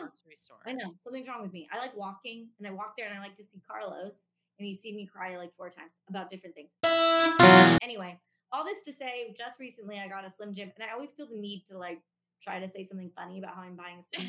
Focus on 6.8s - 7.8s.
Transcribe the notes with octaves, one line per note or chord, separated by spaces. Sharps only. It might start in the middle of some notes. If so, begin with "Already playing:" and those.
E4 E5
B2 E3 F#3 F4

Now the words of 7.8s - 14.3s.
Anyway, all this to say, just recently I got a Slim Jim, and I always feel the need to like try to say something funny about how I'm buying a Slim